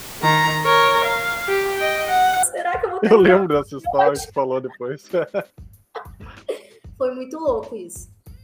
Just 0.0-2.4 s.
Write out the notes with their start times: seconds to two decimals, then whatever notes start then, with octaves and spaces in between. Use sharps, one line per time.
0.22 D#3 A#5
0.64 A#4 C#5
1.05 F5
1.48 G4
1.77 D#5 G5
2.07 F#5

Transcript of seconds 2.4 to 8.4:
Será que eu vou ter Eu lembro dessa história que falou depois. Foi muito louco isso.